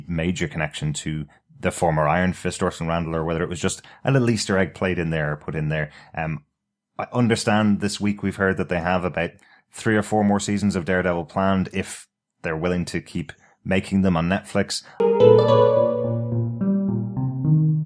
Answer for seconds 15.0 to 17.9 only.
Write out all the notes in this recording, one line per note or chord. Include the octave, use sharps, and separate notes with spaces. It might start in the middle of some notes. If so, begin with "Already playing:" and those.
Already playing: G3 G#4 A#4
A#2 A4 B4
D5
A#2 B4 C#5
A#2
A#2
A#2
G3
A#2
C3
D#3